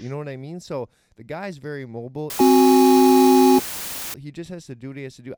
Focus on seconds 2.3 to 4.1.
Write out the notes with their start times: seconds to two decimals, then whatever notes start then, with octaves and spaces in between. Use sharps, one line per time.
2.39 C4 F#4 G#5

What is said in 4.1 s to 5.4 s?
He just has to do what he has to do.